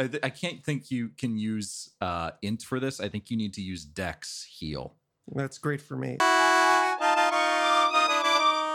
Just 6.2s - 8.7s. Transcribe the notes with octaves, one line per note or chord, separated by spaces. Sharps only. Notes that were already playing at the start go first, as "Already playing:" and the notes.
Already playing: E4 F#4
G#5
D#4 F4 A5
D#4 F4
D#4 F4 C#6
D6
D#4 F4 D#6
D4 E4
D4 E4 D6
D4
D#4